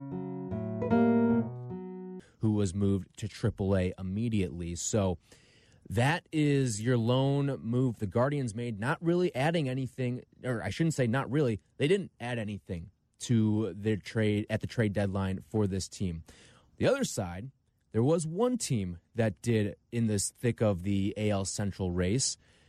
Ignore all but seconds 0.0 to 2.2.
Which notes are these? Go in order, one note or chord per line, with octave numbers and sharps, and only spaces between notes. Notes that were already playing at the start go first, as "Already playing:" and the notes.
Already playing: C#3
F#3
A2
B4
G3 A#3 A#4
B2
F#3